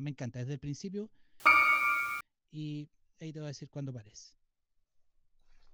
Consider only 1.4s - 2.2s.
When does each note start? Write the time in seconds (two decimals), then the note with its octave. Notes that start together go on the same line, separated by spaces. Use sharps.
1.46 D6 D#6 F6 C#7 D7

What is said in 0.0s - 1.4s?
Me encanta desde el principio.